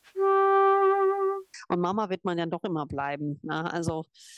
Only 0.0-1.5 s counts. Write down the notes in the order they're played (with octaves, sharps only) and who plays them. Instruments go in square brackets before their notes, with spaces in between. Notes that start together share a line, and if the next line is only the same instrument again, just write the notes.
[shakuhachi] G4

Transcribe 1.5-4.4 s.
Und Mama wird man ja doch immer bleiben. Ne? Also